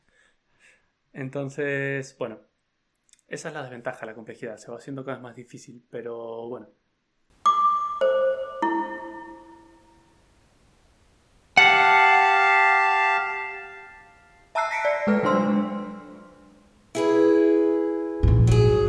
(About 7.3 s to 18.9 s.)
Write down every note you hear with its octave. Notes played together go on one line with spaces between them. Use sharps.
D6
C5
E4
G4 F5 F#5 A5
E5 A5 A#5 E6 F#6 C7
A#6 B6 C#7 D7
D5
G#3 A4 B4 F6
F#3 G#3 D4 C5 C6 E6
E4 G#4 B4
A#1 G#2
F#3 G#4